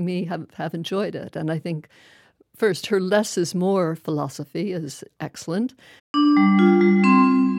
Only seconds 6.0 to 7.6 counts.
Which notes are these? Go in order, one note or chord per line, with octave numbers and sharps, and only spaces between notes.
D4
G3
F4
G3
C4 C6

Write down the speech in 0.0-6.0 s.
me, have have enjoyed it. And I think first, her less is more philosophy is excellent,